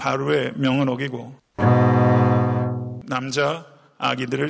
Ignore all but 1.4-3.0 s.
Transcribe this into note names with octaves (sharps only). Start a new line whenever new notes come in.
G#2 B2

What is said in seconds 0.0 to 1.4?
바로의 명을 어기고